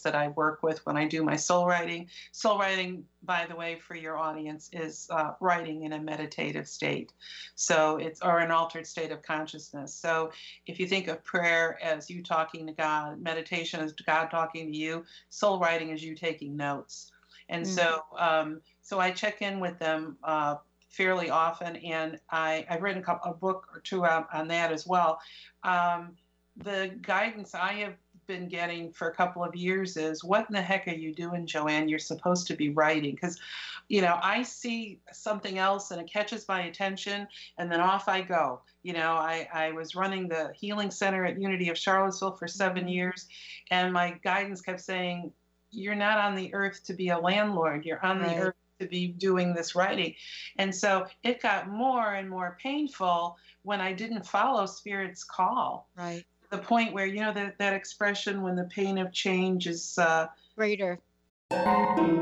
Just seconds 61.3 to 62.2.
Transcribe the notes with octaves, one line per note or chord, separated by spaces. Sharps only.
F#3 E4 C5 G#5 A5
G#3 F#5 A#5 C6
E3 F#3 A3 D#4 E4